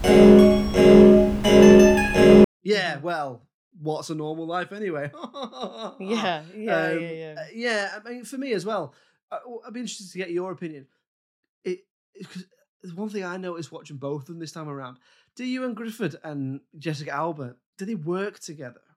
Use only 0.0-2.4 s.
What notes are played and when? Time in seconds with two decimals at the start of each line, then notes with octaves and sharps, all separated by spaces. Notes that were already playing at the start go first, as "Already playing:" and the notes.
0.04 F#2 D3 G#3 F#5
0.39 C#6
0.74 F#2 D3 G#3
1.44 F#2 D3 G#3 B5
1.62 A5
1.80 A5
1.97 G#5
2.15 F#2 D3 G#3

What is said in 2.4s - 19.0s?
Yeah, Mhm. well, what's a normal life anyway? yeah yeah Um, yeah yeah uh, yeah, I mean, for me as well, I, I'd be interested to get your opinion. It, it 'cause there's one thing I noticed watching both of them this time around. Do you and Gruffudd and Jessica Alba? do they work together?